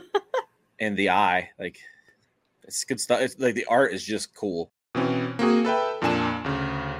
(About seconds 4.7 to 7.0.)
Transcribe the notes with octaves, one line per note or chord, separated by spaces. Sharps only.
B2 E3 C4 C#4
A#3 C4 F#4 G#4
A4 B4 E5 G5
F2 A#2 A#3 D4 G#5 E7
D2 C#3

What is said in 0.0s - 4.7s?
and the Eye, like it's good stuff. It's like the art is just cool.